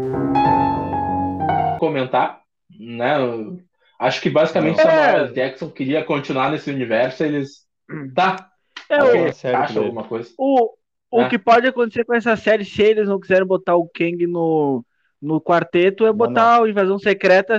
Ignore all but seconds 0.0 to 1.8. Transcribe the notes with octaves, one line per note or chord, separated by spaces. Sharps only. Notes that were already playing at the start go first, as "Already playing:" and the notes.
Already playing: C3
C#2
G#5
F#1 A5
F#1
G#5
F#2
D#3 G5
F#5
F5